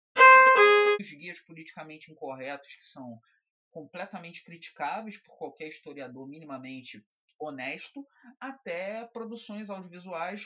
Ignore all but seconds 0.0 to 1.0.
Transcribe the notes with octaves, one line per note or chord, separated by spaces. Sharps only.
C5
G#4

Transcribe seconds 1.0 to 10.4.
os guias politicamente incorretos, que são completamente criticáveis por qualquer historiador minimamente honesto, até produções audiovisuais